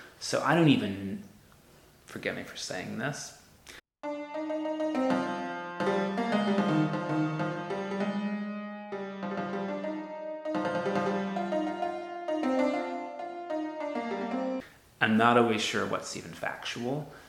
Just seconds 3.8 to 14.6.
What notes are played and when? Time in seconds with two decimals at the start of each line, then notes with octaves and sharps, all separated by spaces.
4.03 D4
4.34 D#4
4.49 D#4
4.65 D#4
4.80 D#4
4.95 C4
5.10 F3
5.80 F3
5.86 G3
6.17 A#3
6.32 G#3
6.47 G3
6.58 F3
6.68 D#3
6.93 F3
7.09 D#3
7.39 F3
7.70 G3
7.91 G3
8.00 G#3
8.92 G3
9.23 F3
9.31 G3
9.37 F3
9.53 G3
9.68 D4
9.84 D#4
10.45 D#4
10.55 F3
10.65 F3
10.75 F3
10.85 G3
10.95 F3
11.06 G3
11.36 F4
11.52 D#4
11.67 F4
11.82 F4
12.28 D#4
12.43 C4
12.59 D4
12.73 F4
13.19 F4
13.50 D#4
13.80 D4
13.95 A#3
14.11 G3
14.21 A#3
14.31 C4